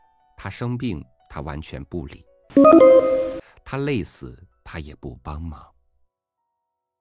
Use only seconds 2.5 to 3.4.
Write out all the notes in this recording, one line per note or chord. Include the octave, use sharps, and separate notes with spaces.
C#4
D#5
E4
C5